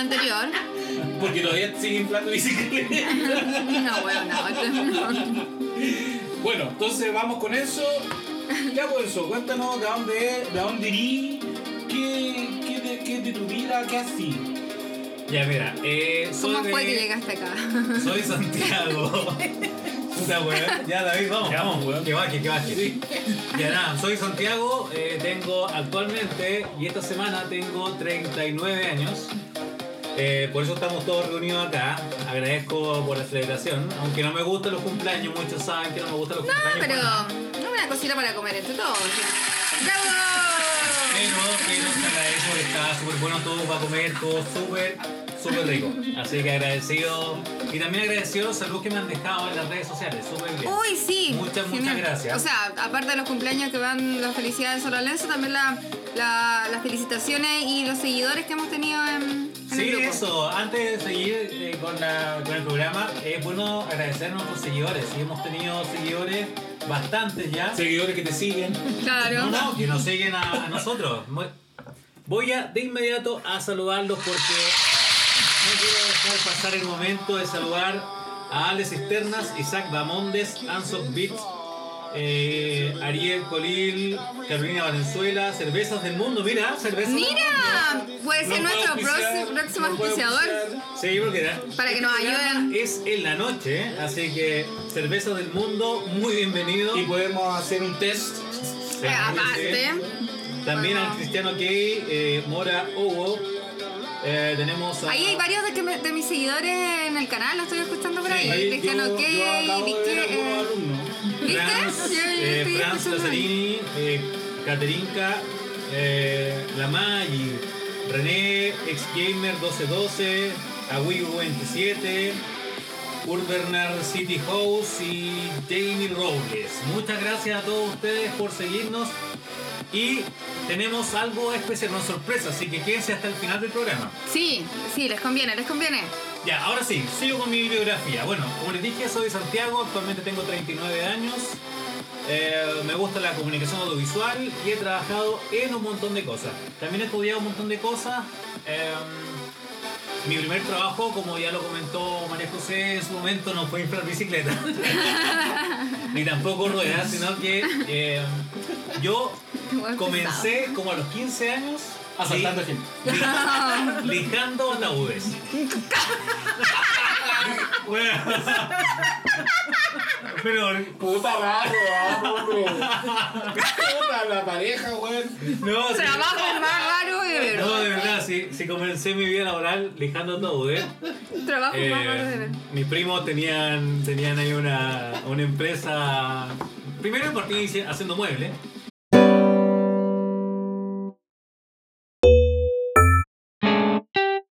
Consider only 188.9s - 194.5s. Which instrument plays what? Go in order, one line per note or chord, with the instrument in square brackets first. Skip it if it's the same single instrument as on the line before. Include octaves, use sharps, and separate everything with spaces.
[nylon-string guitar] G3 B3 C#4 B4
[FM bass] D#2 [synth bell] B4
[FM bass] F2 [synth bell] E6 A6 D7
[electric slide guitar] G#3 A3 C#4 D4 G#4
G4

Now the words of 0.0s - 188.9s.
anterior. porque todavía sigue inflando bicicleta. No, bueno, no. Bueno, entonces vamos con eso. Ya pues Enzo, cuéntanos de dónde es, de dónde irí, qué, qué, de, qué de tu vida, qué así. Ya, mira. Eh, soy ¿Cómo fue de- que llegaste acá? Soy Santiago. Puta weón. Ya, David, vamos. Ya, vamos, weón. Que baje, que baje. Ya nada, soy Santiago, eh, tengo actualmente y esta semana tengo 39 años. Eh, por eso estamos todos reunidos acá. Agradezco por la celebración. Aunque no me gustan los cumpleaños, muchos saben que no me gustan los No, cumpleaños. pero no una cosita para comer entre todos. ¡Bravo! Pero, pero se agradece porque está súper bueno todo para comer, todo súper, súper rico. Así que agradecido. Y también agradecido los saludos que me han dejado en las redes sociales. Súper bien. Uy, sí. Muchas, muchas gracias. O sea, aparte de los cumpleaños que van las felicidades a Lenzo, también la, la- las felicitaciones y los seguidores que hemos tenido en, en Sí, el grupo. eso. Antes de seguir eh, con, la- con el programa, es bueno agradecer a nuestros seguidores. Y hemos tenido seguidores bastantes ya. Seguidores que te siguen. Claro. No, no, que nos siguen a, a nosotros. Voy a de inmediato a saludarlos porque quiero dejar pasar el momento de saludar a Alex Cisternas, Isaac Bamondes, Ansoc Beats, eh, Ariel Colil, Carolina Valenzuela, Cervezas del Mundo. Mira, Cervezas del Mira, puede ser Nos nuestro auspiciar, próximo, auspiciador. Sí, porque era- Para que este nos programa ayuden. Es en la noche, ¿eh? así que Cervezas del Mundo, muy bienvenido. Y podemos hacer un test. Sí, aparte, También Bueno. al Cristiano Key, eh, Mora Owo. Eh, tenemos a. ahí hay varios de, que me- de mis seguidores en el canal, lo estoy escuchando por ahí. Ahí Cristiano Key, Vicky, eh. ¿Viste? Franz, eh. Lazzarini, eh, Caterinka, eh, La Maggi, René, Exgamer 1212, Awigo27, Urbernar City House y Jamie Robles. Muchas gracias a todos ustedes por seguirnos y tenemos algo especial, una sorpresa, así que quédense hasta el final del programa. Sí, sí, les conviene, les conviene. Ya, ahora sí, sigo con mi bibliografía. Bueno, como les dije, soy de Santiago, actualmente tengo 39 años. Eh, me gusta la comunicación audiovisual y he trabajado en un montón de cosas. También he estudiado un montón de cosas. Eh, mi primer trabajo, como ya lo comentó María José en su momento, no fue inflar bicicleta. Ni tampoco ruedas, sino que eh, yo comencé como a los 15 años Asaltando gente. li- lijando ataúdes. Bueno. Pero Puta madre, hombre. Puta la pareja, weón. no, sí. Trabajo más raro de ver. No, de verdad, sí, sí comencé mi vida laboral lijando ataúdes. Trabajo Eh, más raro de ver. mis primos tenían, tenían ahí una, una empresa. Primero partí haciendo muebles,